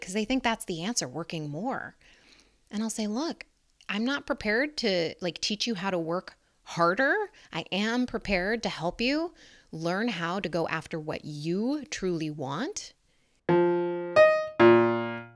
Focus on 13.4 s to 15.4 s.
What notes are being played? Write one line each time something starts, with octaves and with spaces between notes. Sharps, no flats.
F3
D#5
A#2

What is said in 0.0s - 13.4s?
Because they think that's the answer, working more. And I'll say, look, I'm not prepared to like teach you how to work harder. I am prepared to help you learn how to go after what you truly want